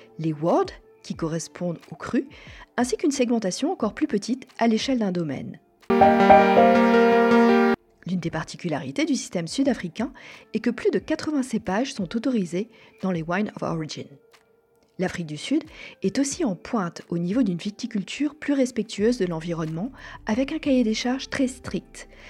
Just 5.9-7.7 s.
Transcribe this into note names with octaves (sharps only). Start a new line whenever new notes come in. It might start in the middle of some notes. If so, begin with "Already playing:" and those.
Already playing: G3 A#3 G4
A#3 D#5 G5
G3
D#5 G5
A#4
A#3 C5 F5
A#3
A#4
A#3
A#3
G4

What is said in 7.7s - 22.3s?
L'une des particularités du système sud-africain est que plus de 80 cépages sont autorisés dans les Wine of Origin. L'Afrique du Sud est aussi en pointe au niveau d'une viticulture plus respectueuse de l'environnement, avec un cahier des charges très strict.